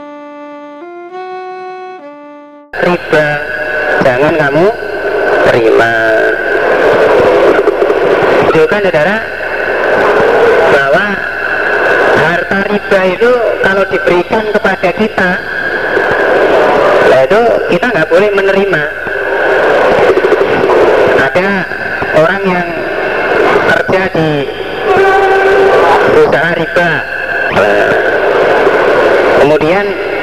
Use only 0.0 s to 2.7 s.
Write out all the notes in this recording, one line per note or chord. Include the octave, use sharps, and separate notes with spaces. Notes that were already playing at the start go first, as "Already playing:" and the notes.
Already playing: D4
F4
F#4
D4